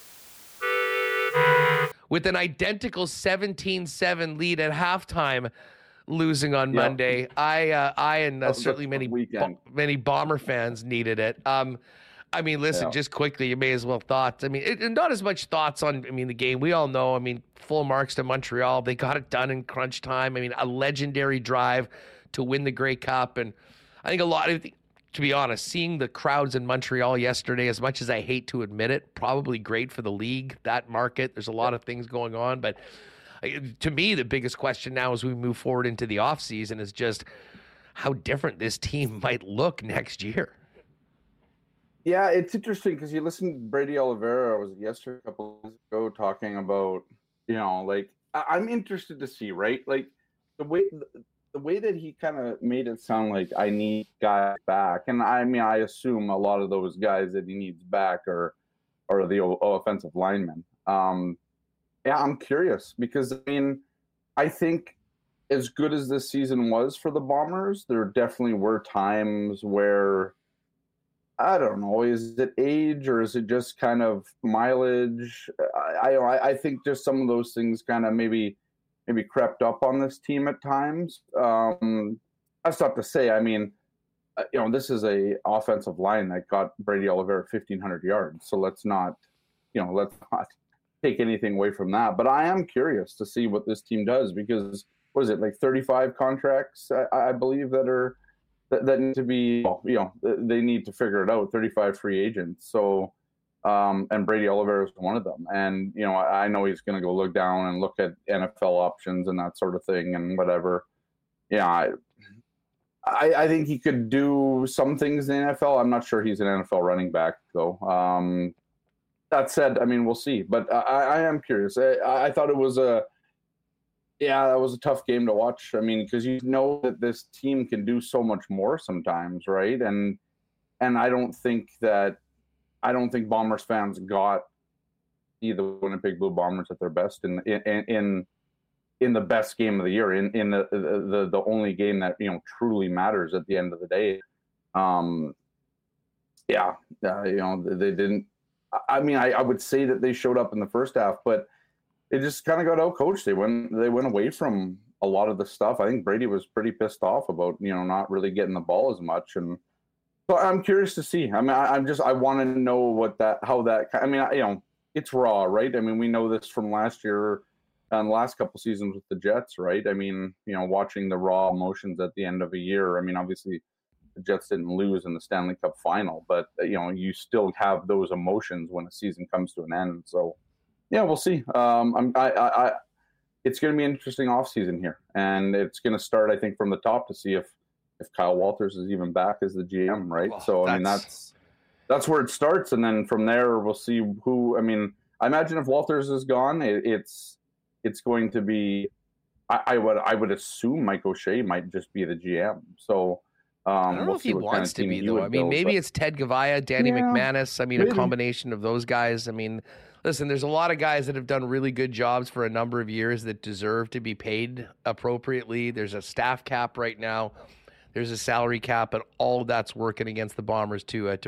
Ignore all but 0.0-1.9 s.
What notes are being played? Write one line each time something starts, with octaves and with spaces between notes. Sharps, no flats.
G4 A4 B4
D3 D#3 G#4 B4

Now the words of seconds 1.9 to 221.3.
with an identical 17-7 lead at halftime, losing on. Monday. I uh, I and uh, certainly many bo- many Bomber fans needed it. Um, I mean, listen, yeah. just quickly, you may as well thoughts. I mean, it, not as much thoughts on. I mean, the game. We all know. I mean, full marks to Montreal. They got it done in crunch time. I mean, a legendary drive to win the Grey Cup, and I think a lot of to be honest, seeing the crowds in Montreal yesterday, as much as I hate to admit it, probably great for the league, that market. There's a lot of things going on. But to me, the biggest question now as we move forward into the offseason is just how different this team might look next year. Yeah, it's interesting because you listened to Brady Oliveira was yesterday a couple of days ago talking about, you know, like I'm interested to see, right? Like the way the way that he kind of made it sound like I need guys back, and I mean I assume a lot of those guys that he needs back are are the offensive linemen. Um, yeah, I'm curious because I mean I think as good as this season was for the Bombers, there definitely were times where I don't know. Is it age or is it just kind of mileage? I I, I think just some of those things kind of maybe maybe crept up on this team at times. Um, that's not to say. I mean, uh, you know, this is a offensive line that got Brady Oliveira 1,500 yards. So let's not, you know, let's not take anything away from that. But I am curious to see what this team does because what is it like 35 contracts? I, I believe that are that, that need to be, you know, they need to figure it out. 35 free agents. So um, and Brady Oliveira is one of them. And you know, I, I know he's going to go look down and look at NFL options and that sort of thing and whatever. Yeah, I, I, I think he could do some things in the NFL. I'm not sure he's an NFL running back though. Um, that said, I mean, we'll see. But I, I am curious. I, I thought it was a yeah, that was a tough game to watch. I mean, because you know that this team can do so much more sometimes, right? And and I don't think that I don't think Bombers fans got the Winnipeg Blue Bombers at their best in in in, in the best game of the year, in in the, the the only game that you know truly matters at the end of the day. Um, yeah, uh, you know they didn't. I mean, I, I would say that they showed up in the first half, but it just kind of got out coached. They went they went away from a lot of the stuff. I think Brady was pretty pissed off about you know not really getting the ball as much and so I'm curious to see. I mean, I, am just I want to know what that how that. I mean, I, you know, it's raw, right? I mean, we know this from last year and last couple seasons with the Jets, right? I mean, you know, watching the raw emotions at the end of a year. I mean, obviously, the Jets didn't lose in the Stanley Cup final, but you know, you still have those emotions when a season comes to an end. So, yeah, we'll see. Um, I'm, I, I, I it's going to be an interesting offseason here, and it's going to start, I think, from the top to see if if Kyle Walters is even back as the GM, right? Well, so I mean that's that's where it starts, and then from there we'll see who. I mean, I imagine if Walters is gone, it, it's it's going to be. I, I, would I would assume Mike O'Shea might just be the GM. So. Um, I don't know we'll if he wants to be though. I mean, maybe it's Ted Goveia, Danny yeah, McManus. I mean, maybe. a combination of those guys. I mean, listen, there's a lot of guys that have done really good jobs for a number of years that deserve to be paid appropriately. There's a staff cap right now. There's a salary cap, and all of that's working against the Bombers to uh, to